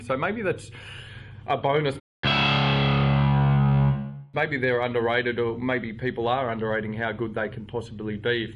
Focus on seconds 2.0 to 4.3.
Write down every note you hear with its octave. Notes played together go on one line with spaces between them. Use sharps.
C#2 E5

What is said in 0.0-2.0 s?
So maybe that's a bonus.